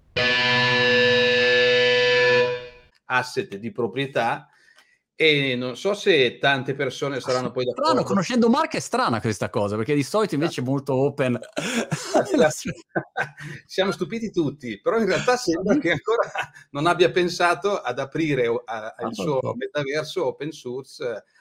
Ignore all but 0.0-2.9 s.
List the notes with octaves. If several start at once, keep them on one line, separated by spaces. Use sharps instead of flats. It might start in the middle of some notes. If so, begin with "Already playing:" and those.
B4 D#5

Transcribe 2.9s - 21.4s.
asset di proprietà e non so se tante persone saranno poi d'accordo. Strano, conoscendo Mark è strana questa cosa, perché di solito invece è molto open. Siamo stupiti tutti, però in realtà sembra che ancora non abbia pensato ad aprire a, a il suo metaverso open source